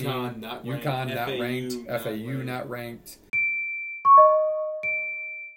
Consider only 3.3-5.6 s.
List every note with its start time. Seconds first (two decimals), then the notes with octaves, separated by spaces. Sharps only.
3.33 D7
4.05 C#6
4.17 D#5
4.83 D7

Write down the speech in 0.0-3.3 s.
UConn not ranked. UConn not FAU ranked. not FAU ranked. not ranked.